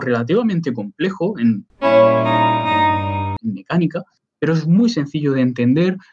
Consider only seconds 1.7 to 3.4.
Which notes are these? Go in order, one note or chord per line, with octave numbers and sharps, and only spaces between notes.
A#2 G3 C#4 E4
D#4
G2 G3 D#4